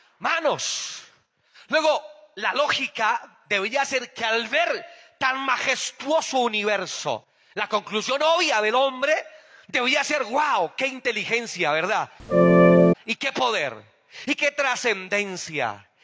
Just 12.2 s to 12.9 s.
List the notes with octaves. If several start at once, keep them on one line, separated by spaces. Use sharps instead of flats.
C3 F3 A3 C5 D5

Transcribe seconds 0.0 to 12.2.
manos. Luego, la lógica debería ser que al ver tan majestuoso universo. La conclusión obvia del hombre debería ser, wow, qué inteligencia, ¿verdad?